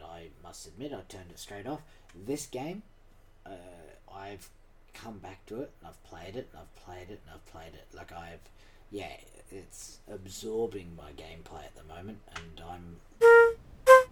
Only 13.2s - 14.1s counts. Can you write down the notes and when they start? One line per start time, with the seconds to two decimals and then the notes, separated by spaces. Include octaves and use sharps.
13.21 A#4
13.87 C5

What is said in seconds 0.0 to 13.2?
I must admit, I turned it straight off. This game, uh, I've come back to it. And I've played it. And I've played it. And I've played it. Like I've, yeah, it's absorbing my gameplay at the moment, and I'm